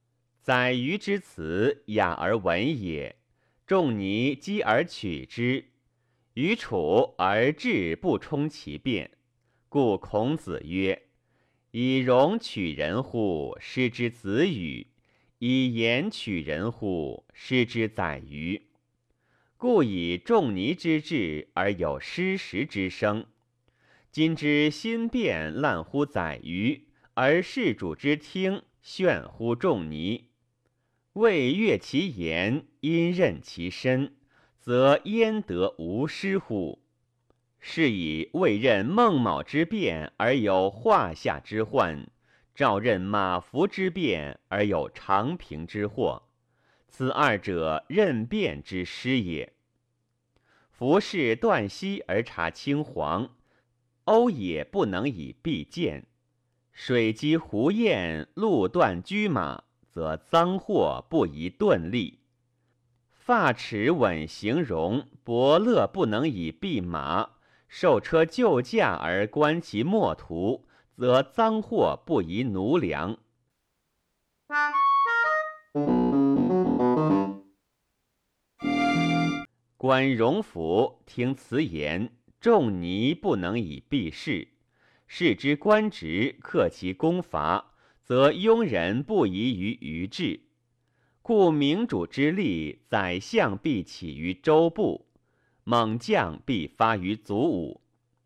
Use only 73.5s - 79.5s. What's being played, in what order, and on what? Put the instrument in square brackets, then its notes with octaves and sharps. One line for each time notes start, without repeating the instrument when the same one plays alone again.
[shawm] D4
C#6
A#4
D#5
[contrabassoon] D3
B1
C#3
G1
F#3
E1
B2
D#3
G2
[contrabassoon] E1 [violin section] F5 D6
[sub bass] E3